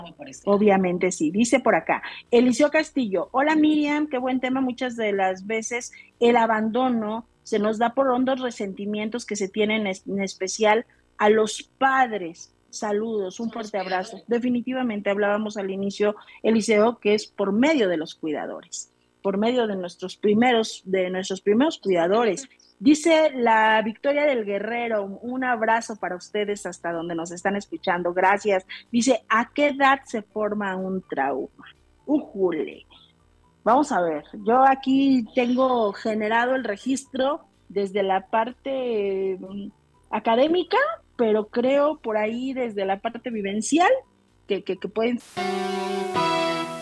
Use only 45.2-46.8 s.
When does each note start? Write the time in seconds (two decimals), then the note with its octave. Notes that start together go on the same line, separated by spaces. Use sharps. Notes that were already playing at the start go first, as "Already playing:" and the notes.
45.37 G3 F#4
46.16 E3 B3 E5